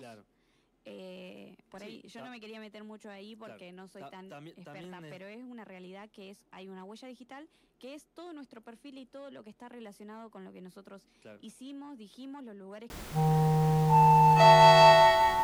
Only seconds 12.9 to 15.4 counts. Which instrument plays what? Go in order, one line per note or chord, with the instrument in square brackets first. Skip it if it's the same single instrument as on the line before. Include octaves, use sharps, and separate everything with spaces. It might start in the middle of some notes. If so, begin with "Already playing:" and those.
[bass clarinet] D#3
[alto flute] A5
[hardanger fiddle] F#4 E5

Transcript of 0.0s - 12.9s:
Claro. Eh, por Sí, ahí, yo no me quería meter mucho ahí porque Claro. no soy Ta- tan experta, es- pero es una realidad que es, hay una huella digital que es todo nuestro perfil y todo lo que está relacionado con lo que nosotros Claro. hicimos, dijimos, los lugares